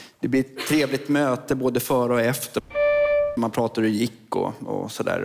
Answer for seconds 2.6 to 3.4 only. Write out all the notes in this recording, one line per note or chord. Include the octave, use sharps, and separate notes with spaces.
D5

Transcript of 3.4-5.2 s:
Man pratar hur det gick och, och sådär.